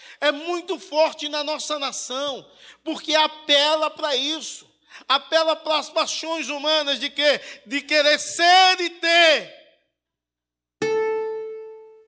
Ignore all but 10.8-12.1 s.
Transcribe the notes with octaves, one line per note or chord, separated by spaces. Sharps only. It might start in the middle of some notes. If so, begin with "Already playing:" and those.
A4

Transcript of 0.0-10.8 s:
é muito forte na nossa nação, porque apela para isso. Apela para as paixões humanas de quê? De querer ser e ter.